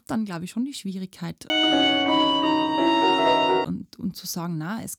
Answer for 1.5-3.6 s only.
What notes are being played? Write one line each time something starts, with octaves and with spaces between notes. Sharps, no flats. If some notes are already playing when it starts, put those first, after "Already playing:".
Already playing: D#4 F#5
D#4
C#4
D#4 B5
D#4 A#5
C#4 E4
F#4 A#4
E5
B4 D#5
F#4 A#4